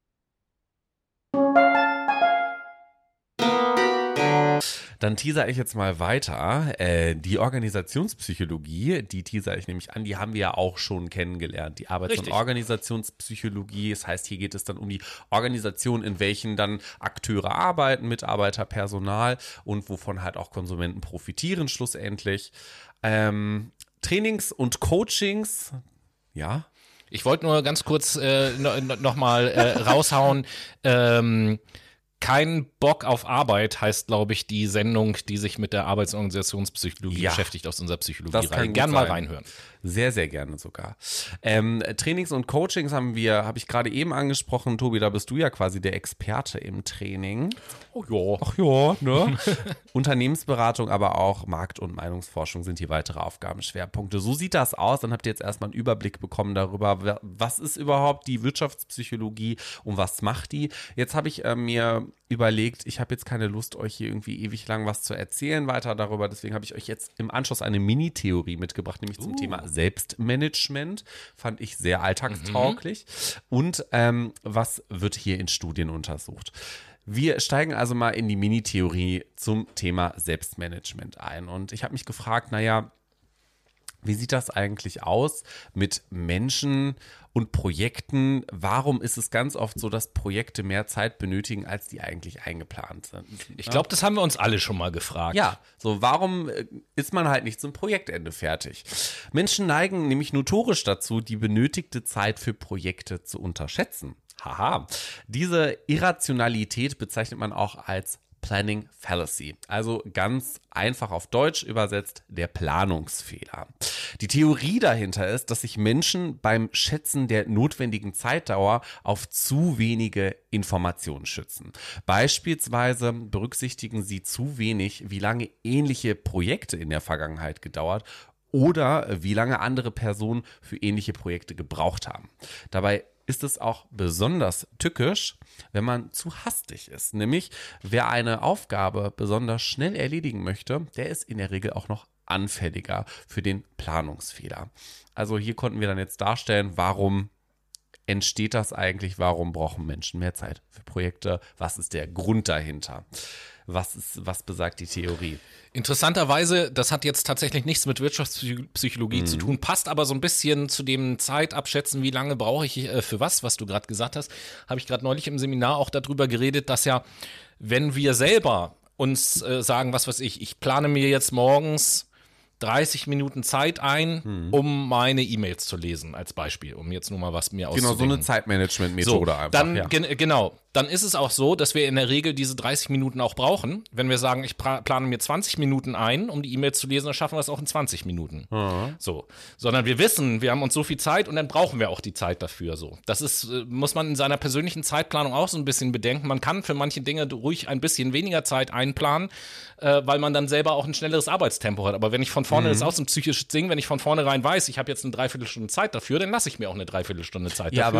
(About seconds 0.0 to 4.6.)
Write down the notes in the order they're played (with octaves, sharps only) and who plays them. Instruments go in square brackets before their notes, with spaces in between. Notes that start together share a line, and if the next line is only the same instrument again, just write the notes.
[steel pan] C#4
F5
A5
G#5
F5
[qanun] A#3 B3
F#4 G4 B5
D3 F#3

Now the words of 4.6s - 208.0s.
Dann teaser ich jetzt mal weiter. Äh, die Organisationspsychologie, die teaser ich nämlich an, die haben wir ja auch schon kennengelernt. Die Arbeits- Richtig. und Organisationspsychologie. Das heißt, hier geht es dann um die Organisation, in welchen dann Akteure arbeiten, Mitarbeiter, Personal und wovon halt auch Konsumenten profitieren schlussendlich. Ähm, Trainings und Coachings, ja. Ich wollte nur ganz kurz äh, nochmal äh, raushauen. Ähm, kein Bock auf Arbeit heißt, glaube ich, die Sendung, die sich mit der Arbeits- und Organisationspsychologie ja, beschäftigt aus unserer Psychologie. Rein. Gern mal reinhören. Sehr, sehr gerne sogar. Ähm, Trainings und Coachings haben wir, habe ich gerade eben angesprochen. Tobi, da bist du ja quasi der Experte im Training. Oh ja. Ach ja, ne? Unternehmensberatung, aber auch Markt- und Meinungsforschung sind hier weitere Aufgabenschwerpunkte. So sieht das aus. Dann habt ihr jetzt erstmal einen Überblick bekommen darüber, was ist überhaupt die Wirtschaftspsychologie und was macht die. Jetzt habe ich äh, mir überlegt, ich habe jetzt keine Lust, euch hier irgendwie ewig lang was zu erzählen weiter darüber. Deswegen habe ich euch jetzt im Anschluss eine Mini-Theorie mitgebracht, nämlich zum uh. Thema Selbstmanagement. Fand ich sehr alltagstauglich. Mhm. Und ähm, was wird hier in Studien untersucht? Wir steigen also mal in die Mini-Theorie zum Thema Selbstmanagement ein. Und ich habe mich gefragt, naja, Wie sieht das eigentlich aus mit Menschen und Projekten? Warum ist es ganz oft so, dass Projekte mehr Zeit benötigen, als die eigentlich eingeplant sind? Ich glaube, das haben wir uns alle schon mal gefragt. Ja, so warum äh, ist man halt nicht zum Projektende fertig? Menschen neigen nämlich notorisch dazu, die benötigte Zeit für Projekte zu unterschätzen. Haha. Diese Irrationalität bezeichnet man auch als Planning Fallacy. Also ganz einfach auf Deutsch übersetzt der Planungsfehler. Die Theorie dahinter ist, dass sich Menschen beim Schätzen der notwendigen Zeitdauer auf zu wenige Informationen schützen. Beispielsweise berücksichtigen sie zu wenig, wie lange ähnliche Projekte in der Vergangenheit gedauert oder wie lange andere Personen für ähnliche Projekte gebraucht haben. Dabei ist es auch besonders tückisch, wenn man zu hastig ist. Nämlich, wer eine Aufgabe besonders schnell erledigen möchte, der ist in der Regel auch noch anfälliger für den Planungsfehler. Also hier konnten wir dann jetzt darstellen, warum entsteht das eigentlich? Warum brauchen Menschen mehr Zeit für Projekte? Was ist der Grund dahinter? Was, ist, was besagt die Theorie? Interessanterweise, das hat jetzt tatsächlich nichts mit Wirtschaftspsychologie mhm. zu tun, passt aber so ein bisschen zu dem Zeitabschätzen, wie lange brauche ich äh, für was, was du gerade gesagt hast. Habe ich gerade neulich im Seminar auch darüber geredet, dass ja, wenn wir selber uns äh, sagen, was weiß ich, ich plane mir jetzt morgens 30 Minuten Zeit ein, hm. um meine E-Mails zu lesen, als Beispiel, um jetzt nur mal was mir auszudenken. Genau, so eine Zeitmanagement-Methode so, einfach. Dann, ja. genau, dann ist es auch so, dass wir in der Regel diese 30 Minuten auch brauchen. Wenn wir sagen, ich plane mir 20 Minuten ein, um die E-Mails zu lesen, dann schaffen wir es auch in 20 Minuten. Mhm. So. Sondern wir wissen, wir haben uns so viel Zeit und dann brauchen wir auch die Zeit dafür. So. Das ist, äh, muss man in seiner persönlichen Zeitplanung auch so ein bisschen bedenken. Man kann für manche Dinge ruhig ein bisschen weniger Zeit einplanen, äh, weil man dann selber auch ein schnelleres Arbeitstempo hat. Aber wenn ich von vorne, mhm. das ist auch so ein psychisches Ding, wenn ich von vornherein weiß, ich habe jetzt eine Dreiviertelstunde Zeit dafür, dann lasse ich mir auch eine Dreiviertelstunde Zeit ja, dafür.